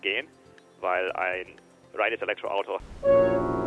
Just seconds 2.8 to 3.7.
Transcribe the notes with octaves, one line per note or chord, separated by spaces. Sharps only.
A#1 A#2 F#3 C#4 E4 C#5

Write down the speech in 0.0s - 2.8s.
gehen, weil ein reines Elektroauto